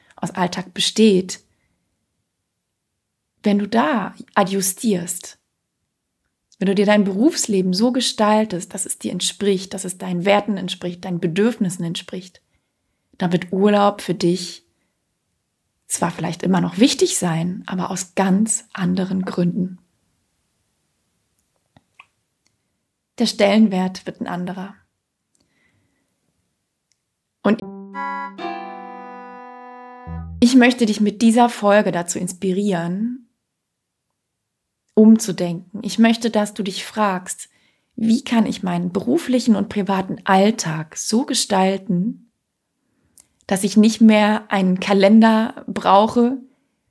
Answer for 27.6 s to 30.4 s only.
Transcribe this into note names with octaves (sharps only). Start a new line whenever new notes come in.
G3
C#4 B5
B3 E4 F4 G4
E2